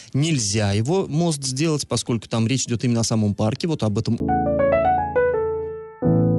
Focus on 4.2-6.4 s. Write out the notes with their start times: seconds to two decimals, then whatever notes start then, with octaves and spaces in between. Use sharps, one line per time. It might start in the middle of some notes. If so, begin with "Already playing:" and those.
Already playing: E2 C#3 E3 A3
4.28 F#5
4.46 D5
4.59 C#5
4.72 E5
4.85 F#5
4.98 G#5
5.16 B4
5.34 A4
6.02 A1 A2 E3 B3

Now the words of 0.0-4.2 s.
нельзя его мост сделать, поскольку там речь идет именно о самом парке, вот об этом